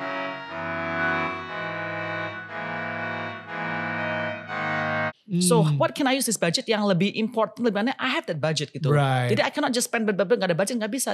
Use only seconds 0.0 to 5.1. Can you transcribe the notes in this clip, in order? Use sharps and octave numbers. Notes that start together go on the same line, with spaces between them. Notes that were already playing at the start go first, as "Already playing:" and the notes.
Already playing: C#3 F#3 C#4 E4 A#4
F#2 E3 B3 E4
F#4
G#2 E3 G#3
F#4
G#2 E3 A#3 G#4
F#4
G#2 E3 A#3 G#4
D#5
G#2 D#3 A#3 D#4 F#5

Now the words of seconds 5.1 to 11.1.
So what can I use this budget yang lebih important lebih mana? I have that budget gitu. Right. Jadi I cannot just spend bener-bener nggak ada budget nggak bisa.